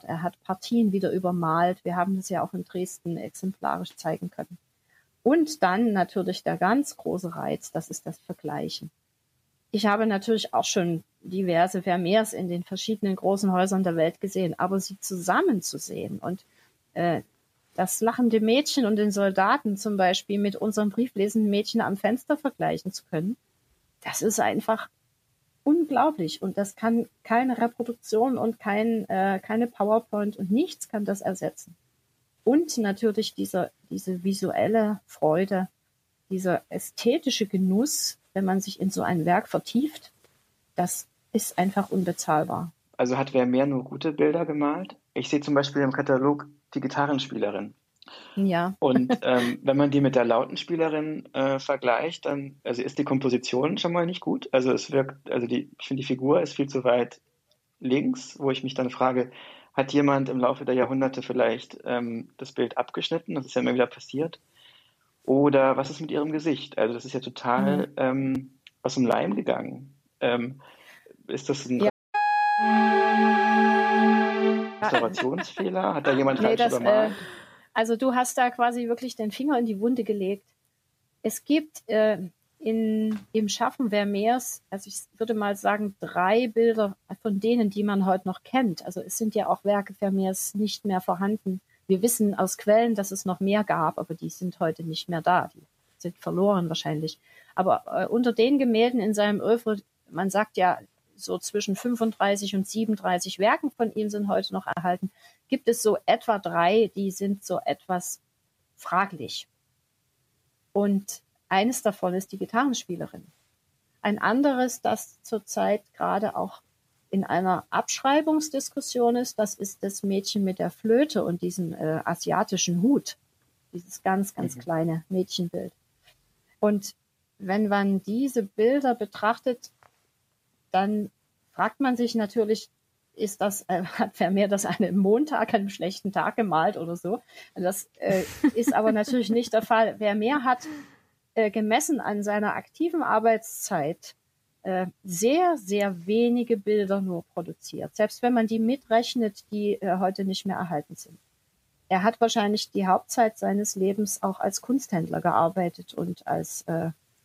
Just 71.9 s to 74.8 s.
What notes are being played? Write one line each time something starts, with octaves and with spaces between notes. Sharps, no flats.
G#5
A3 G4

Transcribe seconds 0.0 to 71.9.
Er hat Partien wieder übermalt. Wir haben das ja auch in Dresden exemplarisch zeigen können. Und dann natürlich der ganz große Reiz, das ist das Vergleichen. Ich habe natürlich auch schon diverse Vermeers in den verschiedenen großen Häusern der Welt gesehen, aber sie zusammen zu sehen und äh, das lachende Mädchen und den Soldaten zum Beispiel mit unserem brieflesenden Mädchen am Fenster vergleichen zu können, das ist einfach unglaublich und das kann keine Reproduktion und kein, äh, keine PowerPoint und nichts kann das ersetzen. Und natürlich dieser, diese visuelle Freude, dieser ästhetische Genuss, wenn man sich in so ein Werk vertieft, das ist einfach unbezahlbar. Also hat wer mehr nur gute Bilder gemalt? Ich sehe zum Beispiel im Katalog die Gitarrenspielerin. Ja. Und ähm, wenn man die mit der Lautenspielerin äh, vergleicht, dann also ist die Komposition schon mal nicht gut. Also es wirkt, also die, ich finde die Figur ist viel zu weit links, wo ich mich dann frage, hat jemand im Laufe der Jahrhunderte vielleicht ähm, das Bild abgeschnitten? Das ist ja immer wieder passiert. Oder was ist mit ihrem Gesicht? Also das ist ja total mhm. ähm, aus dem Leim gegangen. Ähm, ist das ein ja.